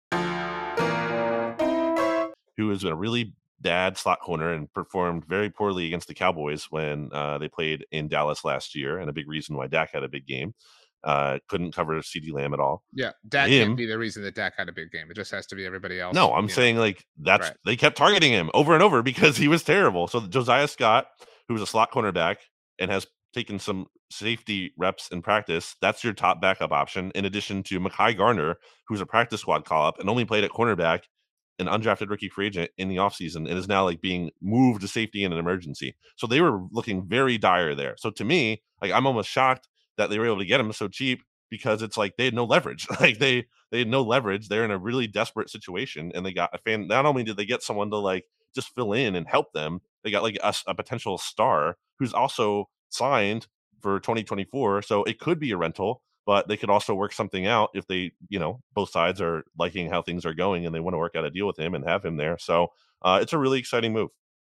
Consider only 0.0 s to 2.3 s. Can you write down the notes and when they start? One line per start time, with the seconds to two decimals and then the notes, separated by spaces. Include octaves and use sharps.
0.12 D2 F3
0.77 G#1 A#2 E3 A#4
1.10 A#2
1.59 C4 D#4 E4
1.96 C5 C#5 E5